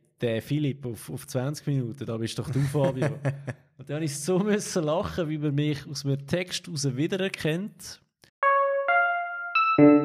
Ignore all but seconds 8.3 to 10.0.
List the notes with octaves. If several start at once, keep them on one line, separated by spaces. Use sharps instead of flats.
C#5
F5
E6
D3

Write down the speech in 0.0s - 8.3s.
der Philipp auf, auf 20 Minuten, da bist doch du, Fabio. und dann habe ich so müssen lachen, wie man mich aus einem Text heraus wiedererkennt.